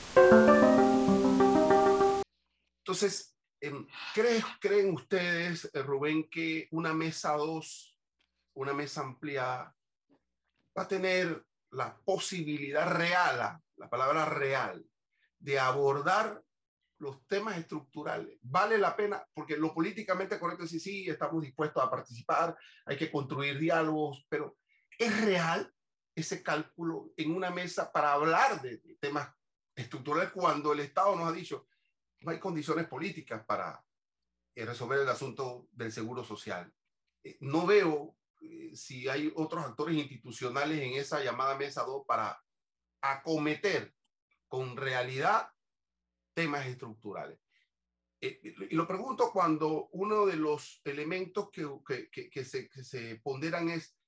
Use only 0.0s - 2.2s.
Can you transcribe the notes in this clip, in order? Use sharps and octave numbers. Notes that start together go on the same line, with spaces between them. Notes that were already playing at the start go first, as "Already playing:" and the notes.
F#4 C5
A3 C5
D4 D5
C4 D#5
G4
C4
G3
C4
G4
D#4
G4
G4
G4